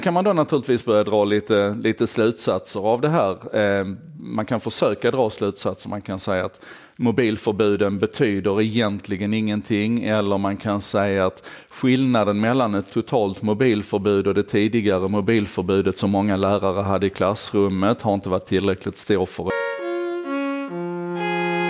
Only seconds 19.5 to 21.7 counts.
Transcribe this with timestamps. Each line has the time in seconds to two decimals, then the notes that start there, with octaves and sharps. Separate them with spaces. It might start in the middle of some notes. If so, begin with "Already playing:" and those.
Already playing: A#4 C#5
19.82 F4
20.28 C#4
20.72 F3
21.18 G#4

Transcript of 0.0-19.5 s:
kan man då naturligtvis börja dra lite, lite slutsatser av det här. Eh, man kan försöka dra slutsatser, man kan säga att mobilförbuden betyder egentligen ingenting eller man kan säga att skillnaden mellan ett totalt mobilförbud och det tidigare mobilförbudet som många lärare hade i klassrummet har inte varit tillräckligt stor för